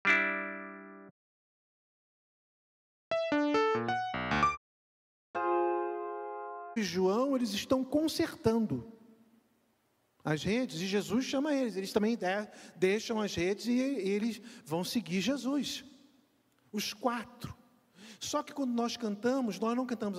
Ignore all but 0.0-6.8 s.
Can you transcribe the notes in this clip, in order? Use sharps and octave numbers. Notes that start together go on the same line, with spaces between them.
G3 D4 E4
E5
D4
A4
A#2
F#5
B1
D2
D6
F4 G#4 C5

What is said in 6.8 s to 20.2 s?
e João, eles estão consertando as redes, e Jesus chama eles, eles também deixam as redes e eles vão seguir Jesus. Os quatro. Só que quando nós cantamos, nós não cantamos